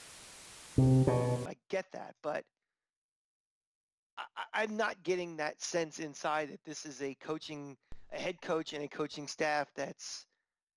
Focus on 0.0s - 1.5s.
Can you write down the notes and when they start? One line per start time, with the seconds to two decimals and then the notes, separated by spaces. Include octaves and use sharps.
0.78 C3
1.07 B2